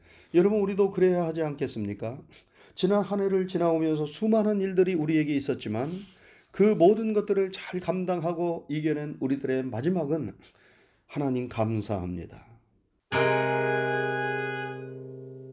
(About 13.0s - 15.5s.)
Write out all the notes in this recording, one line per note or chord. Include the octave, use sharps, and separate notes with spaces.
C3 G#3 G#4 A#4 G#5 F#6